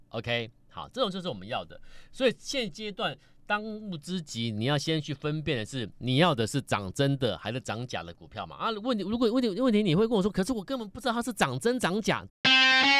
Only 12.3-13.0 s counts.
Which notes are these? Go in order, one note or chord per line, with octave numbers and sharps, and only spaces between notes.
C4
C#4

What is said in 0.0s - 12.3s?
OK，好，这种就是我们要的。所以现阶段当务之急，你要先去分辨的是，你要的是涨真的还是涨假的股票嘛？啊，问题如果问题问题你会跟我说，可是我根本不知道它是涨真涨假。